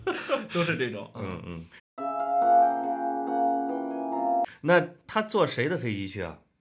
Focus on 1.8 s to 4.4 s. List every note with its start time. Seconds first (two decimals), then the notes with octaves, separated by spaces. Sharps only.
1.98 C#3 E5
2.20 F5
2.41 F3 A#3 C#4 F#5
2.62 G5
2.83 C#3 F#5
3.27 F3 A#3 C#4 F#5
3.69 E3 G5
3.91 G#5
4.12 G3 C4 F4 A#5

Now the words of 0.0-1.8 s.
都是这种。嗯，嗯嗯。